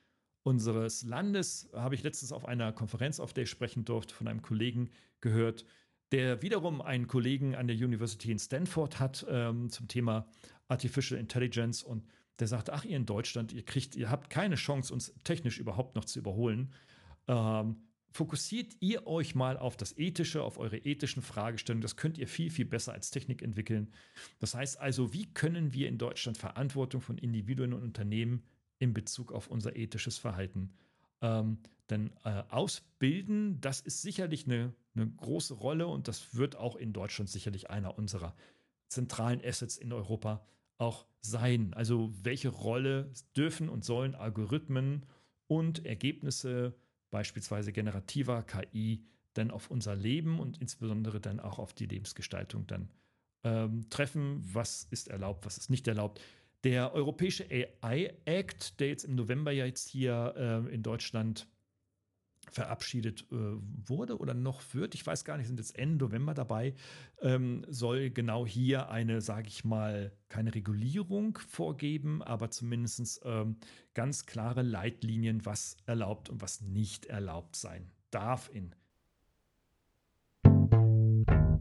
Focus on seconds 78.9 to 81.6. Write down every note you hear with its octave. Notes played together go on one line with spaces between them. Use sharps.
G2 D3 A3 C4
A2
G1 D#2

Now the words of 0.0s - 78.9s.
unseres Landes habe ich letztens auf einer Konferenz, auf der ich sprechen durfte, von einem Kollegen gehört, der wiederum einen Kollegen an der University in Stanford hat ähm, zum Thema Artificial Intelligence und der sagte, ach, ihr in Deutschland, ihr kriegt, ihr habt keine Chance, uns technisch überhaupt noch zu überholen. Ähm, fokussiert ihr euch mal auf das Ethische, auf eure ethischen Fragestellungen. Das könnt ihr viel, viel besser als Technik entwickeln. Das heißt also, wie können wir in Deutschland Verantwortung von Individuen und Unternehmen in Bezug auf unser ethisches Verhalten ähm, denn äh, ausbilden? Das ist sicherlich eine, eine große Rolle und das wird auch in Deutschland sicherlich einer unserer zentralen Assets in Europa auch sein? Also welche Rolle dürfen und sollen Algorithmen und Ergebnisse beispielsweise generativer KI dann auf unser Leben und insbesondere dann auch auf die Lebensgestaltung dann ähm, treffen. Was ist erlaubt, was ist nicht erlaubt. Der Europäische AI Act, der jetzt im November ja jetzt hier äh, in Deutschland verabschiedet äh, wurde oder noch wird, ich weiß gar nicht, sind jetzt Ende November dabei, ähm, soll genau hier eine, sage ich mal, keine Regulierung vorgeben, aber zumindest ähm, ganz klare Leitlinien, was erlaubt und was nicht erlaubt sein darf in